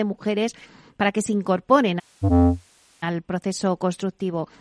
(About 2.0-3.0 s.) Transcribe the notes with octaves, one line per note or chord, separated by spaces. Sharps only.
G2
F2